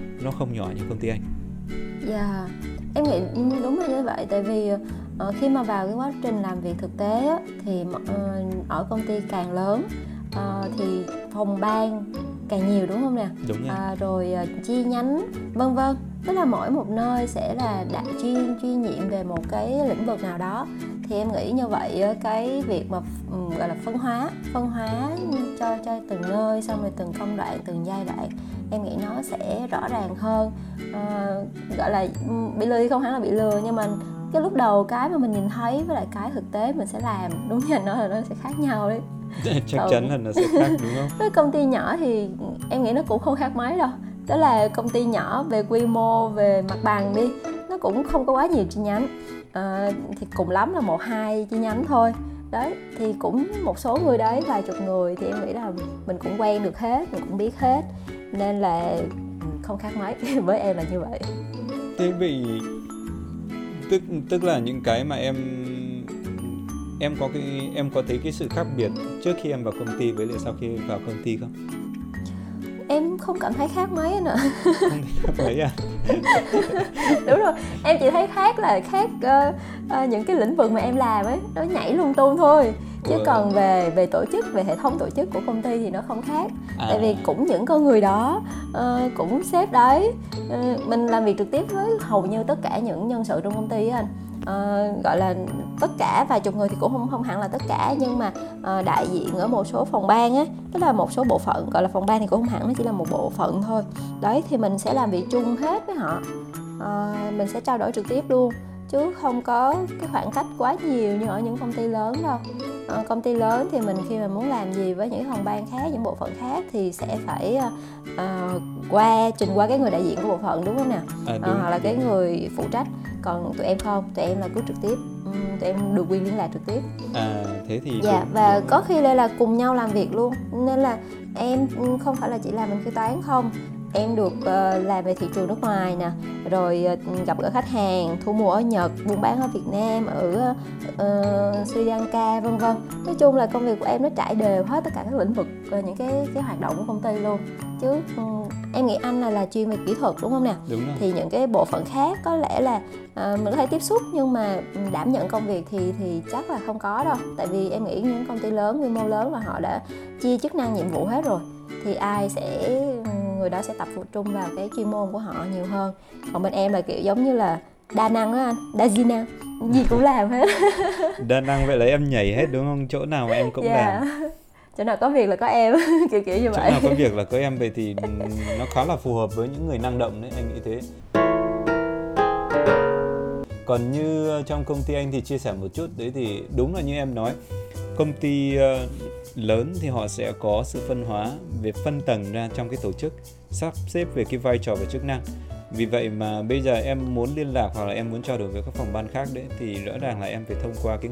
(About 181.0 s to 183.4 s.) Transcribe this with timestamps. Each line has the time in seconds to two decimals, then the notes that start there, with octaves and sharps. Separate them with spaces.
181.15 E3 A3 F4 C#5
181.66 E3 A#4
182.16 C4 G#4
182.50 D3 G#4 A#4
182.66 C#3 A#3 B3 A#4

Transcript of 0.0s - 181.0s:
nó không nhỏ như công ty anh. Dạ, em nghĩ đúng là như vậy tại vì ờ, khi mà vào cái quá trình làm việc thực tế á, thì ờ, ở công ty càng lớn ờ, thì phòng ban càng nhiều đúng không nè? đúng nha. À, rồi ờ, chi nhánh vân vân tức là mỗi một nơi sẽ là đại chuyên chuyên nhiệm về một cái lĩnh vực nào đó. Thì em nghĩ như vậy cái việc mà ừm, gọi là phân hóa phân hóa cho cho từng nơi xong rồi từng công đoạn từng giai đoạn em nghĩ nó sẽ rõ ràng hơn. Ờ, gọi là ừm, bị lừa thì không hẳn là bị lừa nhưng mà cái lúc đầu cái mà mình nhìn thấy với lại cái thực tế mình sẽ làm đúng như anh nói là nó sẽ khác nhau đấy. Chắc ừ. chắn là nó sẽ khác đúng không? Với công ty nhỏ thì em nghĩ nó cũng không khác mấy đâu đó là công ty nhỏ về quy mô về mặt bằng đi. Nó cũng không có quá nhiều chi nhánh. À, thì cùng lắm là một hai chi nhánh thôi. Đấy thì cũng một số người đấy vài chục người thì em nghĩ là mình cũng quen được hết mình cũng biết hết. Nên là ừ, không khác mấy. Với em là như vậy. Thế vì tức tức là những cái mà em em có cái em có thấy cái sự khác biệt trước khi em vào công ty với lại sau khi vào công ty không? Em không cảm thấy khác mấy nữa mấy à? Đúng rồi em chỉ thấy khác là khác ờ, ờ, những cái lĩnh vực mà em làm ấy nó nhảy lung tung thôi. Chứ còn về về tổ chức về hệ thống tổ chức của công ty thì nó không khác. À, tại vì cũng những con người đó ờ, cũng sếp đấy. Ờ, mình làm việc trực tiếp với hầu như tất cả những nhân sự trong công ty á anh uh, gọi là tất cả vài chục người thì cũng không không hẳn là tất cả nhưng mà uh, đại diện ở một số phòng ban á tức là một số bộ phận gọi là phòng ban thì cũng không hẳn nó chỉ là một bộ phận thôi. Đấy thì mình sẽ làm việc chung hết với họ. Uh, mình sẽ trao đổi trực tiếp luôn chứ không có cái khoảng cách quá nhiều như ở những công ty lớn đâu. Ờ, công ty lớn thì mình khi mà muốn làm gì với những phòng ban khác những bộ phận khác thì sẽ phải ờ, qua trình qua cái người đại diện của bộ phận đúng không nào à, Ờ, hoặc là cái người phụ trách. Còn tụi em không tụi em là cứ trực tiếp. Ừm, tụi em được quyền liên lạc trực tiếp. À thế thì dạ đúng, và đúng. có khi đây là cùng nhau làm việc luôn. Nên là em ừ, không phải là chỉ làm bên kế toán không em được ờ, làm về thị trường nước ngoài nè rồi ờ, gặp gỡ khách hàng thu mua ở Nhật buôn bán ở Việt Nam ở ờ, Sri Lanka vân vân. Nói chung là công việc của em nó trải đều hết tất cả các lĩnh vực những cái cái hoạt động của công ty luôn. Chứ ừ, em nghĩ anh là là chuyên về kỹ thuật đúng không nè? Đúng rồi. Thì những cái bộ phận khác có lẽ là à, mình có thể tiếp xúc nhưng mà đảm nhận công việc thì thì chắc là không có đâu. Tại vì em nghĩ những công ty lớn quy mô lớn là họ đã chia chức năng nhiệm vụ hết rồi. Thì ai sẽ ừ, người đó sẽ tập trung vào cái chuyên môn của họ nhiều hơn. Còn bên em là kiểu giống như là đa năng á anh đa di năng gì cũng làm hết. Đa năng vậy là em nhảy hết đúng không? Chỗ nào mà em cũng yeah. làm. Chỗ nào có việc là có em kiểu kiểu như chỗ vậy. chỗ nào có việc là có em vậy thì nó khá là phù hợp với những người năng động đấy anh nghĩ thế.